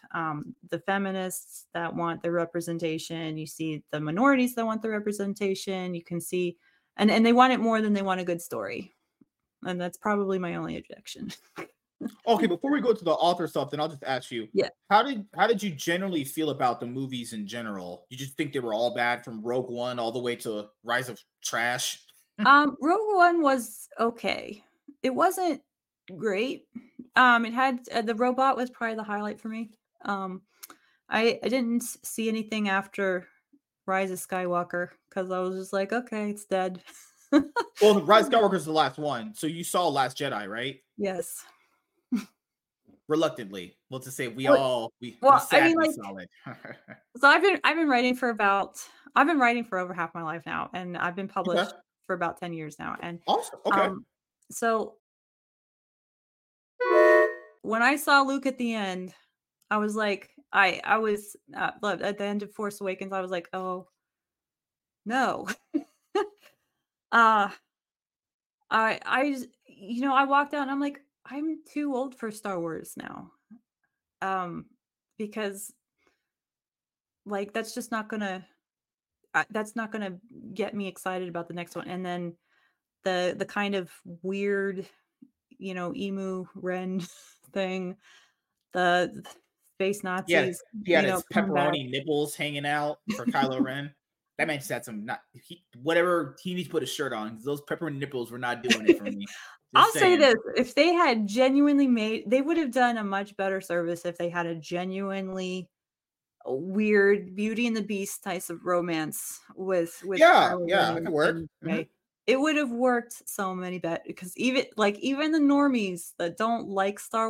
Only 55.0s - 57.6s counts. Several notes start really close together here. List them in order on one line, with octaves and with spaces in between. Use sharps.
B4 F#4 A4 F4 D#5